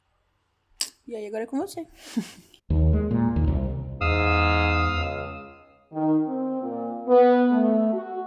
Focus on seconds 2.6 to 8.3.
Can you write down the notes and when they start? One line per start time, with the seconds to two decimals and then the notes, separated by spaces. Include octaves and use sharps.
2.70 D#2
2.93 G#3
3.11 A#2
3.36 D#2
3.47 C2
4.01 E2 G#2 F5 D#6 E6
4.97 C#2
5.93 D#3
6.27 C4
6.62 A#2
7.08 B3
7.51 A3
7.92 F#4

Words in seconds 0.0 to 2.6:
E aí agora é com você.